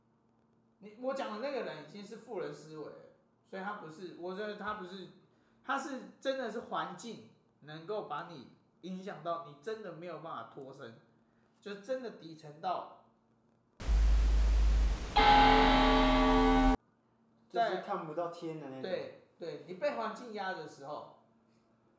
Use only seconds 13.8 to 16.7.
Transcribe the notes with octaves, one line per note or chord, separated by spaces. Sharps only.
G#1
D#1 C4 A4 G#5